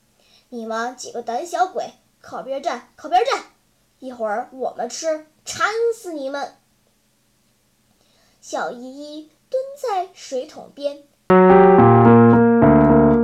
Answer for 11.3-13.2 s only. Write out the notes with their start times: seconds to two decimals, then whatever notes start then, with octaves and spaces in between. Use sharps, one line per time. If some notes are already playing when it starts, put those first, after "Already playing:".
Already playing: F#3
11.50 G4
11.78 A#2
12.05 A#3
12.33 A#3
12.62 D2
12.90 A#3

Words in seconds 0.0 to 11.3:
你们几个胆小鬼，靠边站，靠边站！一会儿我们吃。馋死你们！小依依蹲在水桶边，